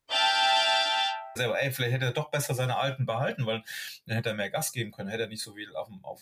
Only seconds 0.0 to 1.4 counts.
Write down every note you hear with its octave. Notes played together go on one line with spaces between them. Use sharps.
E5 G5 A5 F6 G6 A6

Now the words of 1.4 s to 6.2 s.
selber, ey, vielleicht hätte er doch besser seine alten behalten, weil dann hätte er mehr Gas geben können, hätte er nicht so viel auf dem, auf